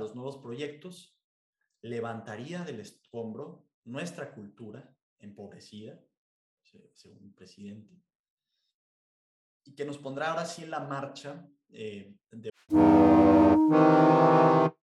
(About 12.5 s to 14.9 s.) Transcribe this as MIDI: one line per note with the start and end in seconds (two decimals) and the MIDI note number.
12.71 13.54 40
12.71 13.54 43
12.71 14.10 63
13.70 14.66 48
13.70 14.66 51
13.70 14.66 52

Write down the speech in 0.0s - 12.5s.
los nuevos proyectos, levantaría del escombro nuestra cultura empobrecida, según el presidente, y que nos pondrá ahora sí en la marcha eh, de